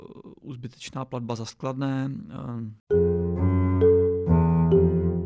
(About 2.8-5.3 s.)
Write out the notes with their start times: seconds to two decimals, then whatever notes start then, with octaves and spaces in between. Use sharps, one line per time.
2.91 F2 G#4
3.36 F#2
3.81 A4
4.27 E2
4.72 F2 G4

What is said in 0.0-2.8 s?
zbytečná platba za skladné,